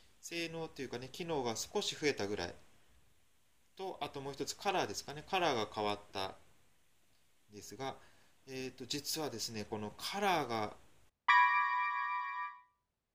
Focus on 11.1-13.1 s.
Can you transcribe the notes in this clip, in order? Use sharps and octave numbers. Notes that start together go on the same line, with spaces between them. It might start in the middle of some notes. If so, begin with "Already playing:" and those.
B5 C#6 D6 G#6 A#6 D7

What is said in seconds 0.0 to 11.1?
性能というかね、機能が少し増えたぐらい。と、あともう一つカラーですかね。カラーが変わったんですが、えっ、と、実はですね、このカラーが